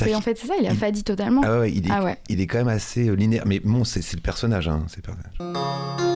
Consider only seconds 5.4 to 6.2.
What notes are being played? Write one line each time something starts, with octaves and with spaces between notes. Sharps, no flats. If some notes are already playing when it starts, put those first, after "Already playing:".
Already playing: F3
C#3
F4